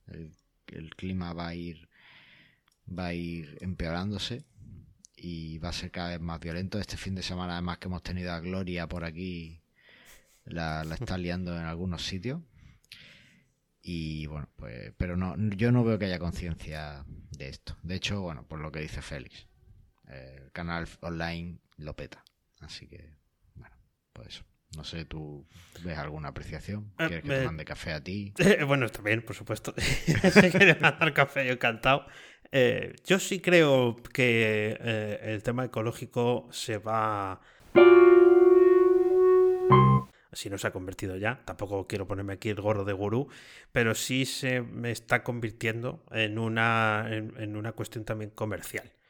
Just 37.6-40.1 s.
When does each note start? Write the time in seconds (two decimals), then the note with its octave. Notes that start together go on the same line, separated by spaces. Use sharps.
37.76 F4 F#4 D5
39.70 C2 C6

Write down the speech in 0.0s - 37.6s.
El el clima va a ir va a ir empeorándose y va a ser cada vez más violento. Este fin de semana, además que hemos tenido a Gloria por aquí, la, está liando en algunos sitios. Y bueno, pues, pero no, yo no veo que haya conciencia de esto. De hecho, bueno, por lo que dice Félix, el canal online lo peta. Así que, bueno, pues eso. No sé, ¿tú ves alguna apreciación? Ah, ¿Quieres que te mande café a ti? bueno, también, por supuesto. si quieres mandar café, yo encantado. Eh, yo sí creo que eh, el tema ecológico se va,